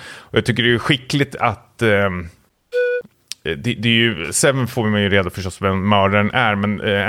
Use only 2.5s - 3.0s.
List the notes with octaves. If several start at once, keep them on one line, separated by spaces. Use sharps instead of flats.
B4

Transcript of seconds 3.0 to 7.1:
det, det är ju, Seven får man ju reda förstås vem mördaren är, men eh,